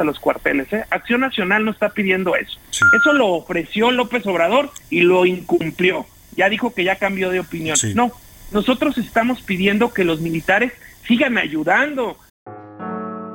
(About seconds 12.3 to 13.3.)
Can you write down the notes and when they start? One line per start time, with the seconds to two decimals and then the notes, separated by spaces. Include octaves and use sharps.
12.46 G#2
12.79 F#3 A3